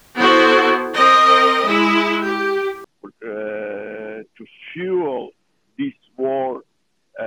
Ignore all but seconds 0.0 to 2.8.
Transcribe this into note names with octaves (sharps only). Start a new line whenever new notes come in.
B3 E4 F#4 A4 C5
C4 A#4 D#5
G#3 E4
G4